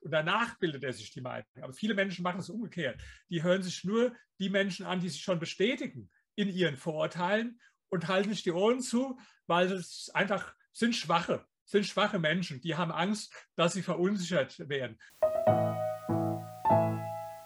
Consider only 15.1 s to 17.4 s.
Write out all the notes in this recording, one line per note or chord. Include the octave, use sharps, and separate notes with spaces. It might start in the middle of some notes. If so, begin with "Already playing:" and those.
D#5
E5
A2 E3 D#5 F#5
A2 E3
A5
A2 E3 E5 G#5